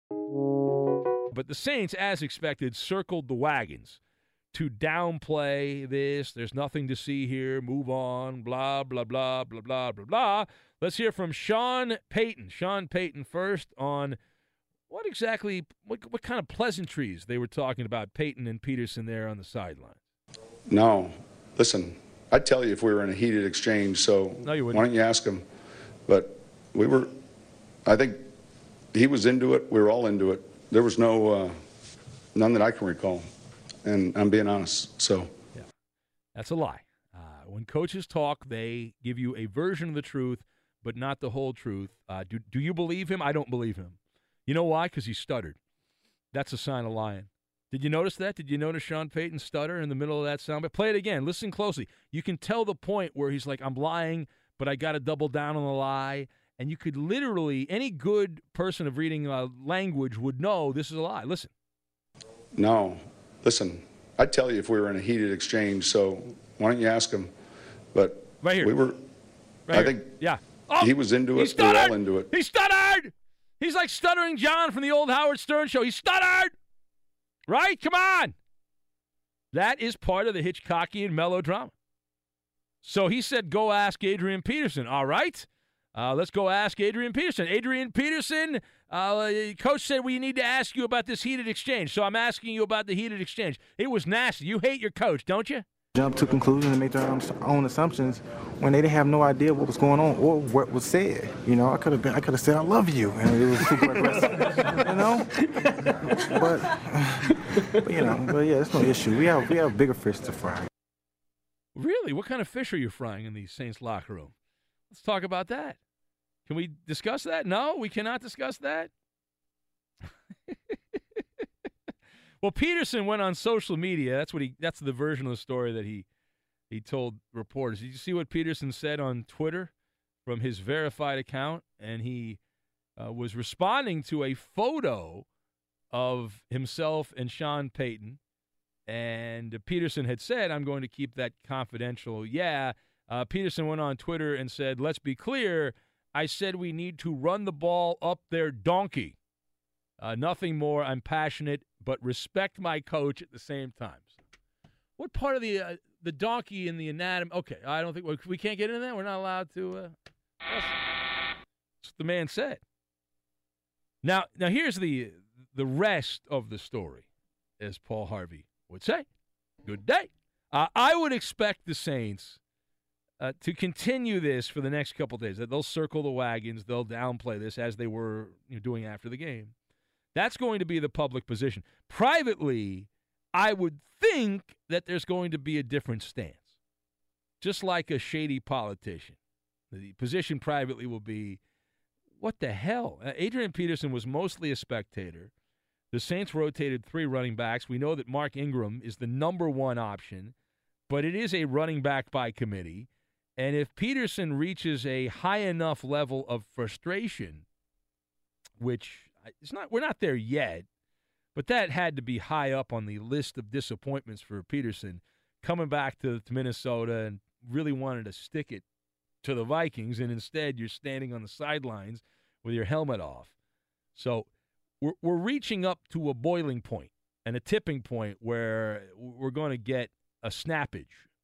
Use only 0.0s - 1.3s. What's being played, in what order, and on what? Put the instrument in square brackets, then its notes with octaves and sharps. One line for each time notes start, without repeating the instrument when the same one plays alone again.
[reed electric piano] D#4 G#4
[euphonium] C#3
[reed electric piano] C#4 F#4
F#4 B4
F#4 B4